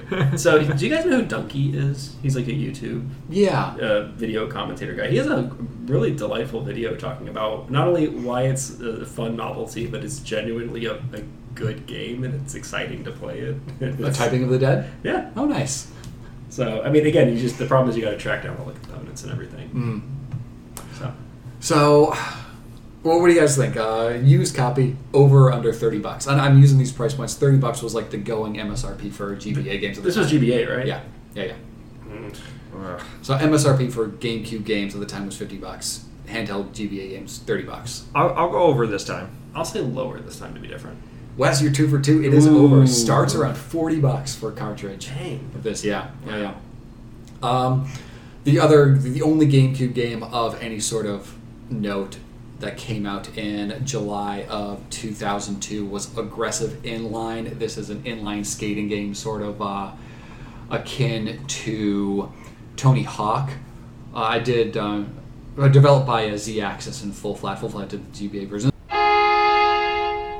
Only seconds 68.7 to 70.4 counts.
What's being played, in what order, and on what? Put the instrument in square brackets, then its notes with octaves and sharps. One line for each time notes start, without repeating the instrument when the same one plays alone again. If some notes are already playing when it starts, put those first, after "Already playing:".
[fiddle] F4 G#4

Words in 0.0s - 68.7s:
So, do you guys know who Dunkey is? He's like a YouTube Yeah. uh, video commentator guy. He has a really delightful video talking about not only why it's a fun novelty, but it's genuinely a, a good game and it's exciting to play it. The typing of the dead? Yeah. Oh, nice. So, I mean, again, you just the problem is you got to track down all the components and everything. Mm. So, So, Well, what do you guys think? Uh, used copy over or under thirty bucks. And I'm using these price points. Thirty bucks was like the going MSRP for GBA games. At the This was. GBA, right? Yeah, yeah, yeah. Mm. So MSRP for GameCube games at the time was fifty bucks. Handheld GBA games thirty bucks. I'll, I'll go over this time. I'll say lower this time to be different. Wes, you're two for two. It is Ooh. over. Starts around forty bucks for a cartridge. Dang. Of this, yeah, yeah, yeah. Um, the other, the only GameCube game of any sort of note that came out in July of 2002 was Aggressive Inline. This is an inline skating game, sort of uh, akin to Tony Hawk. Uh, I did. Uh, uh, developed by a Z Axis and Full Fat. Full Fat did the GBA version.